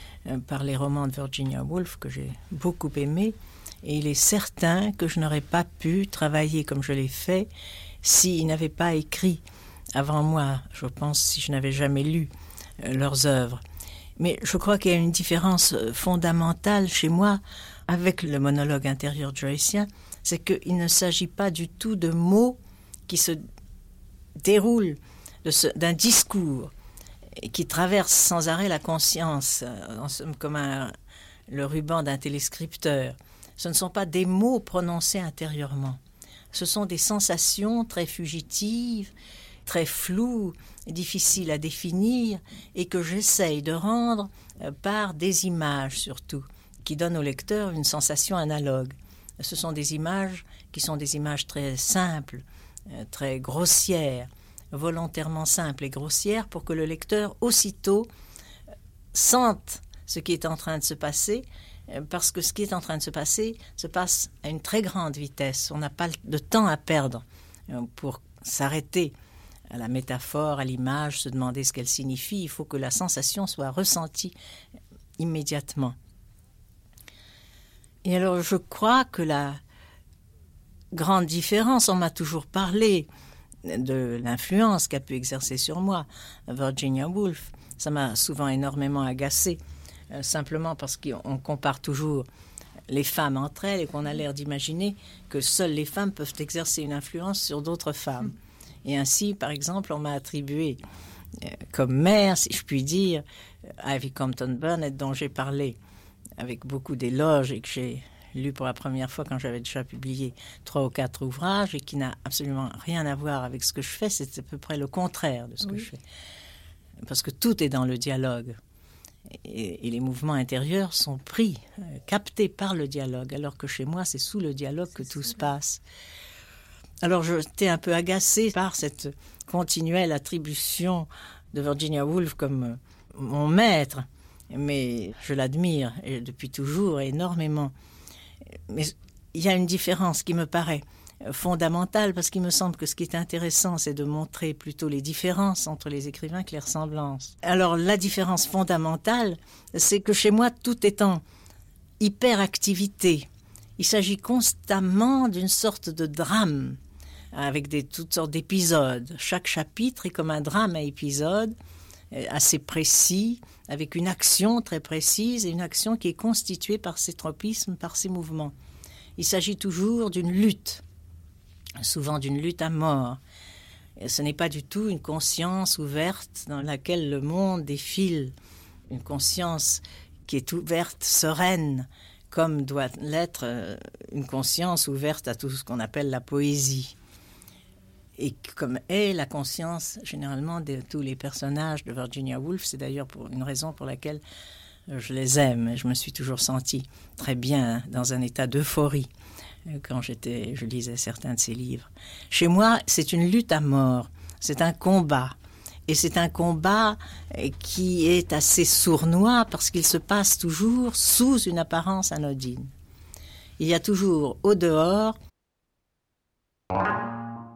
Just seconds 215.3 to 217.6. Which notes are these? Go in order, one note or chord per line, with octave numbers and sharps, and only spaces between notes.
F#2
G2
F3
G#3
A#2